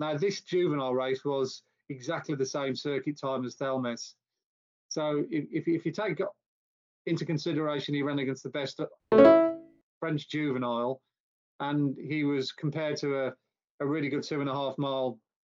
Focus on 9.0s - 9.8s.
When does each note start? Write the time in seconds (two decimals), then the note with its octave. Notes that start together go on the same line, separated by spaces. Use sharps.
9.12 A3
9.18 C#4
9.25 E4